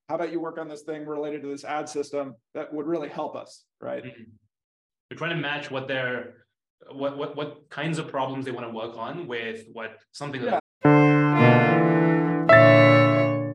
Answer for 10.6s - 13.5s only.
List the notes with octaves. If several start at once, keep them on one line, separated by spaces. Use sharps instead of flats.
D3 C5
B2 A#3 F4
E3
A#2 D3 C#5 E5 A6